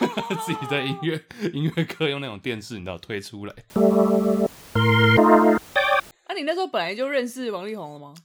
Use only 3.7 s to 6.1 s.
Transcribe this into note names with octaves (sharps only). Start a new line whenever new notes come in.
G3 A3
A2 A#4 C6
A3 D#4 F4
C#5 D5 G5 D6 D#6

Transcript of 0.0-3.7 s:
自己在音乐音乐课用那种电视，你知道推出来。